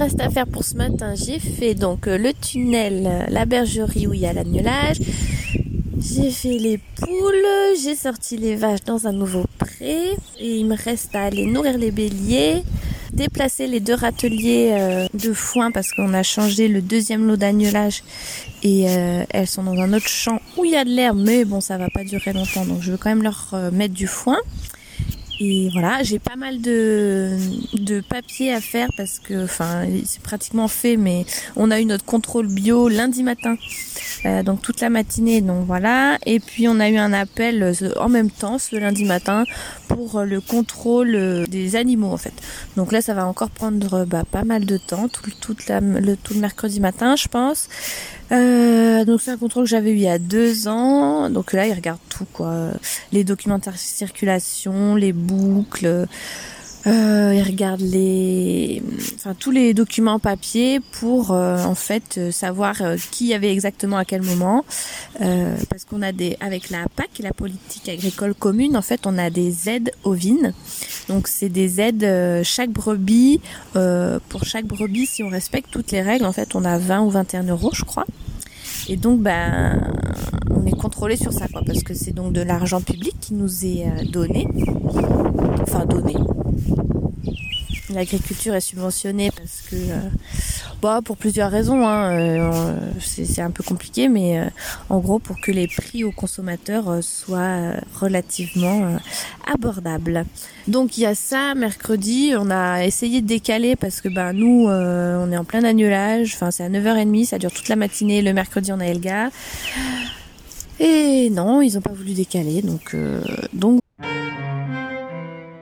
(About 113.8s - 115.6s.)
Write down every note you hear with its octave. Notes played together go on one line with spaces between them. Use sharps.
D3 A#4
C#3
C4 C5
E3